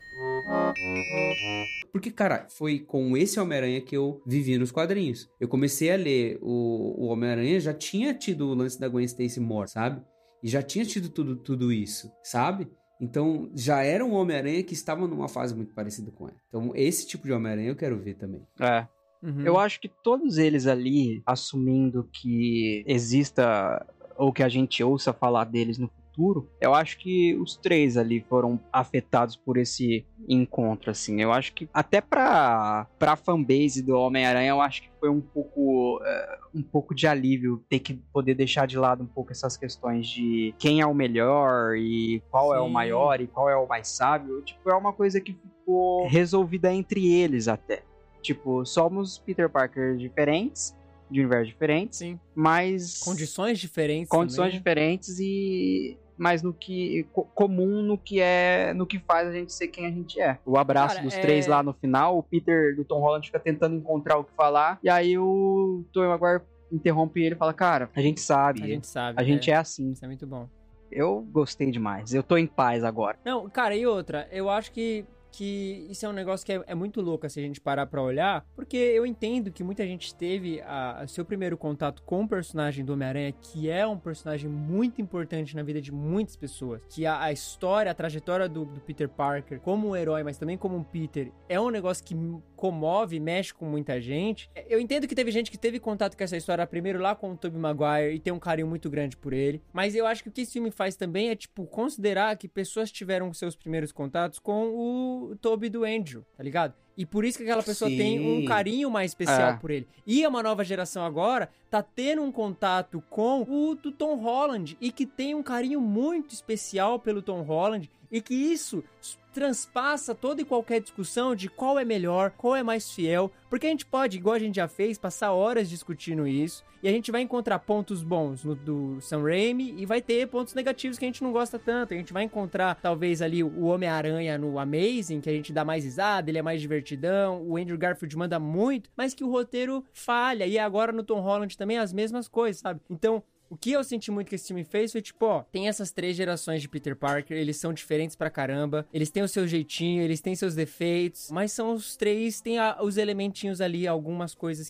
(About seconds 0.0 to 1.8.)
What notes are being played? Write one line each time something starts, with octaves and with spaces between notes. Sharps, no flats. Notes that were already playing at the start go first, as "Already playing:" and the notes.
Already playing: A#6
C3
F3 G#3 C#4
F#2 D7 E7
C#7 D#7
D#3 F#3
D7 E7
F#7
G#2 D#7 F7